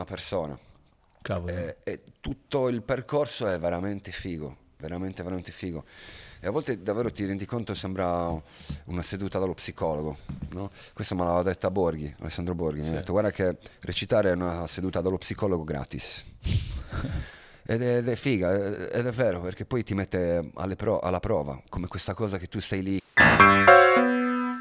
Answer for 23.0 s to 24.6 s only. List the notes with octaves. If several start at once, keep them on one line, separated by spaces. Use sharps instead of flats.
A1 D#2 G#6 A6 B6
G2 C#6 E6 G6 C7 D7
F#4 C5 C#5 F5 C#6 E6
B3